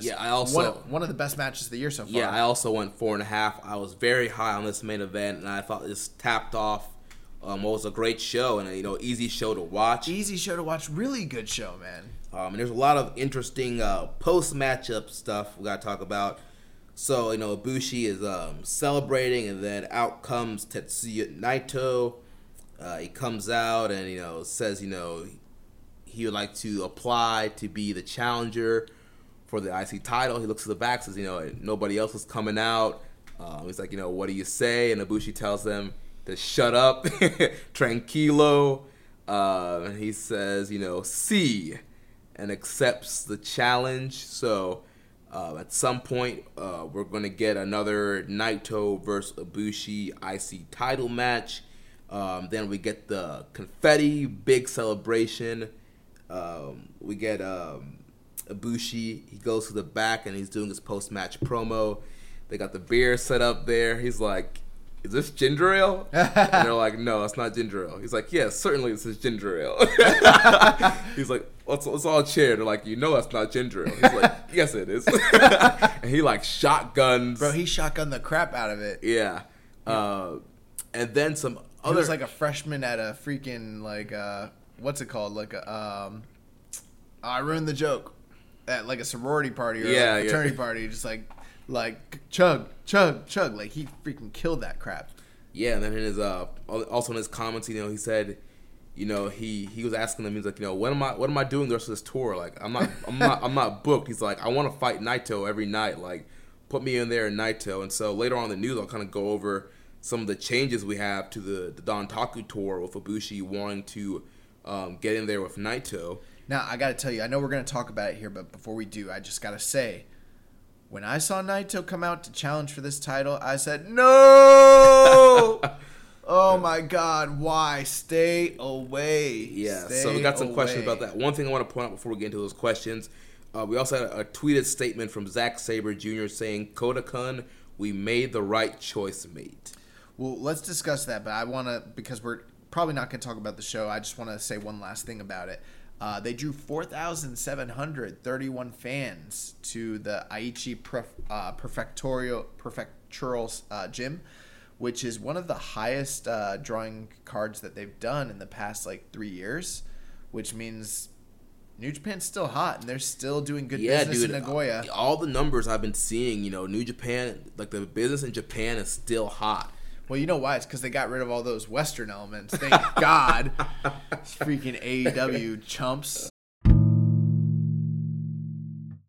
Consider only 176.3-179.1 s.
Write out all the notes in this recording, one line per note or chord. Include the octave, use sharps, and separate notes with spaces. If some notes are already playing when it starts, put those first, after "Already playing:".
A2 D#3